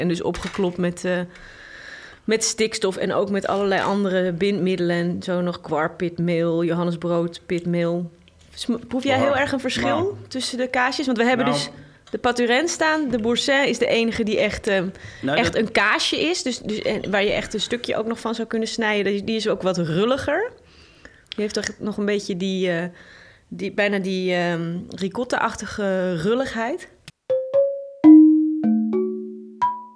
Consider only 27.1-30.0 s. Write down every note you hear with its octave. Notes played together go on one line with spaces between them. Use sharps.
C5
C#5
D#4
A3
F#4
B5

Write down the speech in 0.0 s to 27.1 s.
En dus opgeklopt met, eh, met stikstof... en ook met allerlei andere bindmiddelen. En zo nog kwarpitmeel, johannesbrood, pitmeel. Sm- Proef jij heel erg een verschil Nou. tussen de kaasjes? Want we hebben Nou. dus de Paturin staan. De Boursin is de enige die echt, eh, Nou, echt dat- een kaasje is. Dus, dus, en waar je echt een stukje ook nog van zou kunnen snijden. Die, die is ook wat rulliger. Die heeft toch nog een beetje die... eh, die, bijna die ehm, ricotta-achtige rulligheid.